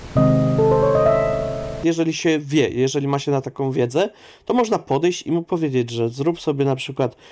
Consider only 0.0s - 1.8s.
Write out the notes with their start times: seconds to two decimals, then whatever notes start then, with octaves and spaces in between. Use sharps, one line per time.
0.15 C3 D#3 G#3 C4 D#5
0.59 A4
0.71 C5
0.83 C#5
0.95 D#5
1.06 E5